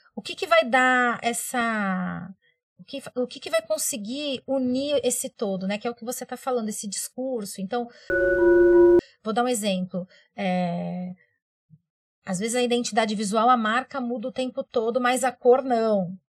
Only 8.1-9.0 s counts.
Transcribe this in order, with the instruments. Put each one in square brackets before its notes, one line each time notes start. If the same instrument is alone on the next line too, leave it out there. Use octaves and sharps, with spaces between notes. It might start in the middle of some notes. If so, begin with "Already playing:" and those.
Already playing: [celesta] F4 F#4 C#5 F#6
C#5
F4
C#5
F4